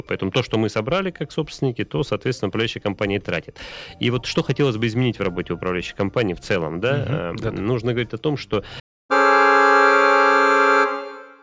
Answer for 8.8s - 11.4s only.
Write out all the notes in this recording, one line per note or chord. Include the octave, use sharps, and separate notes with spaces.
C#4 G#4 A4 C5 D6 F6